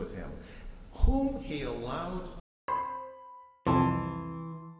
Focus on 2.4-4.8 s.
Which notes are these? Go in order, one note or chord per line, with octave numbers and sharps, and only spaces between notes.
C5 B5
C2 F2 E3 A5 C6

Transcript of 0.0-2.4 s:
with him, whom he allowed